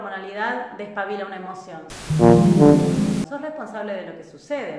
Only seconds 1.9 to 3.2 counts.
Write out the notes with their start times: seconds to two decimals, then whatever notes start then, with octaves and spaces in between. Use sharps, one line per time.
2.10 D#3
2.20 A#2 F3
2.37 G#3
2.46 G3
2.59 D3
2.72 C4
2.97 G#3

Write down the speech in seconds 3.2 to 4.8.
Sos responsable de lo que sucede.